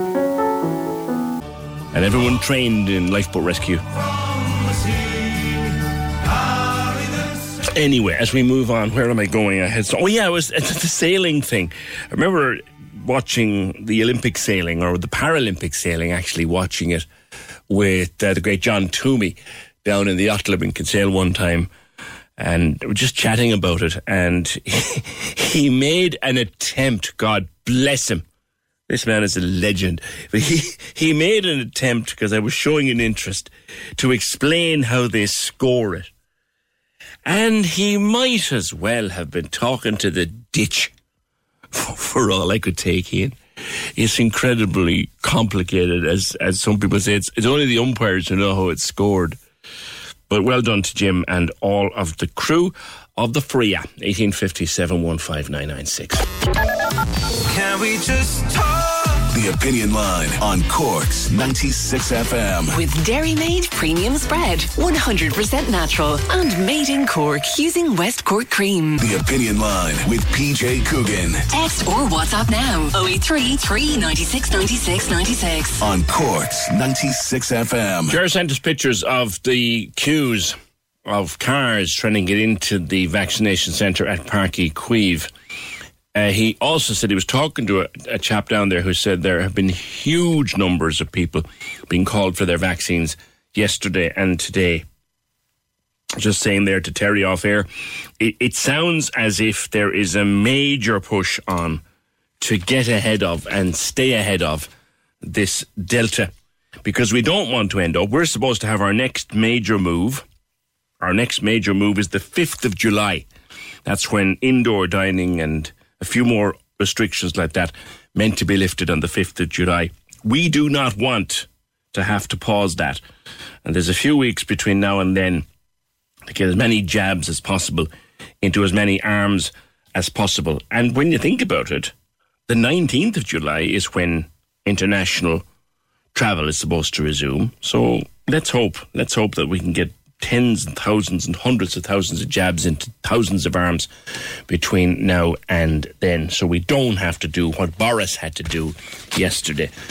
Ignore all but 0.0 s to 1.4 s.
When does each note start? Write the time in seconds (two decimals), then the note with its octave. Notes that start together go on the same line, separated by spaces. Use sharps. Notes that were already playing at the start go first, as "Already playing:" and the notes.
Already playing: F#3 F#4
0.15 C#4
0.38 A4
0.62 E3
0.86 A4
1.08 B3